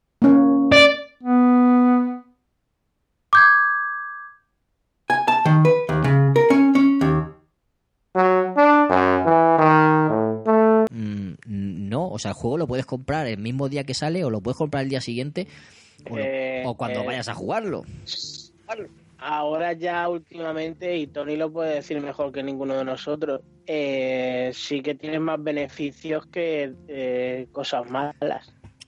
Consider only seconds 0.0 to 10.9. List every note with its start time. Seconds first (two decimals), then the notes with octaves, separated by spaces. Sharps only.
0.22 A#3 C#4
0.72 D5
1.23 B3
3.33 D6 G6 G#6
5.10 G#5
5.28 A5
5.45 D#3
5.65 B4
5.89 D#2
6.04 C#3
6.36 A#4
6.50 C#4
6.75 C#4
7.01 D#2
8.15 F#3
8.57 D4
8.89 F#2
9.26 E3
9.58 D#3
10.09 A2
10.46 A3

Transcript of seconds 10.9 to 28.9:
Mm, no, o sea, el juego lo puedes comprar el mismo día que sale o lo puedes comprar el día siguiente o, Eh, o cuando eh, vayas a jugarlo. ahora ya últimamente, y Tony lo puede decir mejor que ninguno de nosotros, eh, sí que tiene más beneficios que eh, cosas malas.